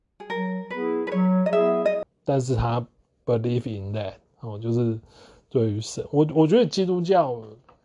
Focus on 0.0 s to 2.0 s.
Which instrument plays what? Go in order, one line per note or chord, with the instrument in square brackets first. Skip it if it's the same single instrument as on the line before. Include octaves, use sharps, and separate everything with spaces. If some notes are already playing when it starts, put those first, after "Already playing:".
[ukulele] G#4
[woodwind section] F#3 [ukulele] A#4
[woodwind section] B3 E4 G#4 [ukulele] B4
[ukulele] B4
[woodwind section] F#3 [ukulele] C#5
[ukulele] D#5
[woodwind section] B3 E4 G#4 [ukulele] E5
[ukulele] D#5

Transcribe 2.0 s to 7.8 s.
但是他 believe in that 哦，就是 对于神，我我觉得基督教